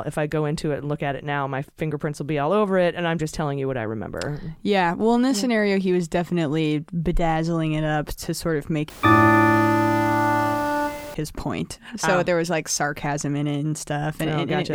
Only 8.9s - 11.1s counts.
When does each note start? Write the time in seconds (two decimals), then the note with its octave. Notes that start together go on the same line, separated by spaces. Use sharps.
9.03 A2 D4 F4 D6 D#6 A6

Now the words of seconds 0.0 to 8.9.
If I go into it and look at it now, my fingerprints will be all over it, and I'm just telling you what I remember. Yeah, well, in this scenario, he was definitely bedazzling it up to sort of make